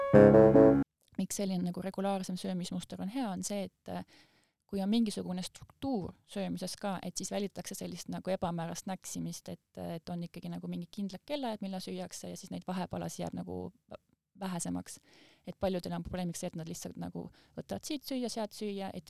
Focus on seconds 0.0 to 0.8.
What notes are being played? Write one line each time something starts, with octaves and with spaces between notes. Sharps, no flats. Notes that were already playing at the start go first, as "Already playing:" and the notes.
Already playing: C#5
C#2 G#2
A2
A2 C#4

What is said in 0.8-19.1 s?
miks selline nagu regulaarsem söömismuster on hea, on see, et äh, kui on mingisugune struktuur söömises ka, et siis välitakse sellist nagu ebamäärast näksimist, et, et on ikkagi nagu mingid kindlad kellaajad, millal süüakse ja siis neid vahepalasid jääb nagu vähesemaks. et paljudel on probleemiks see, et nad lihtsalt nagu võtavad siit süüa, sealt süüa, et